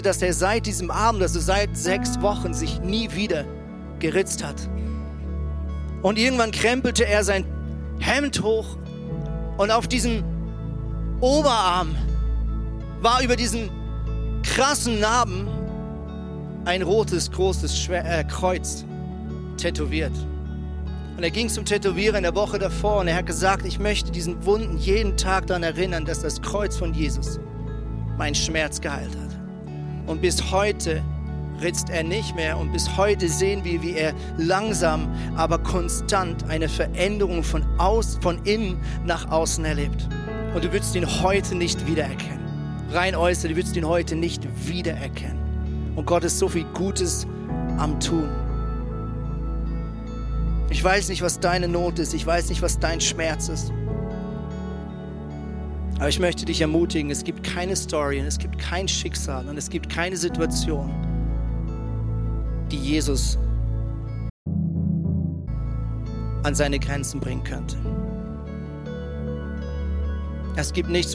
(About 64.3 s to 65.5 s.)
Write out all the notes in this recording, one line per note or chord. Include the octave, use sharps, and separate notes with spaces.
F2 C#3 E3 G3
F2 C#3 E3 G3
F2 C#3 E3 G3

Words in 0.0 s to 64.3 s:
dass er seit diesem Abend, also seit sechs Wochen, sich nie wieder geritzt hat. Und irgendwann krempelte er sein Hemd hoch und auf diesem Oberarm war über diesen krassen Narben ein rotes, großes Schwer äh, Kreuz tätowiert. Und er ging zum Tätowierer in der Woche davor und er hat gesagt, ich möchte diesen Wunden jeden Tag daran erinnern, dass das Kreuz von Jesus meinen Schmerz geheilt hat. Und bis heute ritzt er nicht mehr und bis heute sehen wir, wie er langsam, aber konstant eine Veränderung von, aus, von innen nach außen erlebt. Und du würdest ihn heute nicht wiedererkennen. Rein äußerlich, du würdest ihn heute nicht wiedererkennen. Und Gott ist so viel Gutes am Tun. Ich weiß nicht, was deine Not ist. Ich weiß nicht, was dein Schmerz ist. Aber ich möchte dich ermutigen, es gibt keine Story und es gibt kein Schicksal und es gibt keine Situation, die Jesus